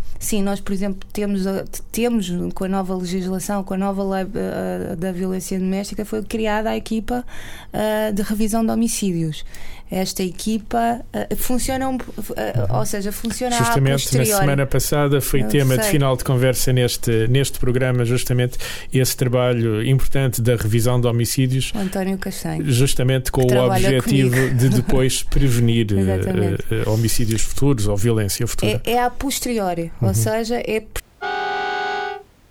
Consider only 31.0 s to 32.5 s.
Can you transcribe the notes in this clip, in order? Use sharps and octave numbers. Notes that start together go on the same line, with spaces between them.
G4 G#4 F#5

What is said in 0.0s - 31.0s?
Sim, nós, por exemplo, temos, temos com a nova legislação, com a nova lei uh, da violência doméstica, foi criada a equipa uh, de revisão de homicídios. Esta equipa uh, funciona, uhum. ou seja, funciona Justamente na semana passada foi Eu tema sei. de final de conversa neste, neste programa, justamente esse trabalho importante da revisão de homicídios. António Castanho. Justamente com o objetivo comigo. de depois prevenir homicídios futuros ou violência futura. É, é a posteriori, uhum. ou seja, é